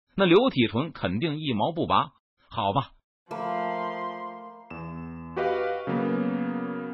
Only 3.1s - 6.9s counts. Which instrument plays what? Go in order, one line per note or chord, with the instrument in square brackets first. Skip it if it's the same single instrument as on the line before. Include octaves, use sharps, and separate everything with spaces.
[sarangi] F3 [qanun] A3 [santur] A#3 B5 [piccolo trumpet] C6
[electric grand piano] E2 E7
F#4 G4 B4 D#5 F5
C#3 F#3 A#3 B3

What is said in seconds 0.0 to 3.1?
那刘体纯肯定一毛不拔。好吧。